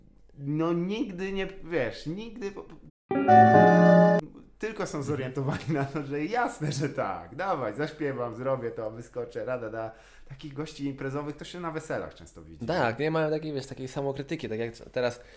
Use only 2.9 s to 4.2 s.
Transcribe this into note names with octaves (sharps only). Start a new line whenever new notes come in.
C#4 G4
A2 F#4 D5
F3 G#3 D4 D#4